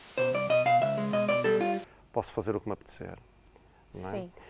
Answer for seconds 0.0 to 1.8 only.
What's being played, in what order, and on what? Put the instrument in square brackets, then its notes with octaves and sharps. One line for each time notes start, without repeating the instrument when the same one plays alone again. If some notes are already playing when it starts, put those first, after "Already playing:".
[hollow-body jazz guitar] B2 C5
C2 D5
B2 D#5
B2 F5
C#2 E5
G#3
B2 D#5
B2 D5
G3 A4
F4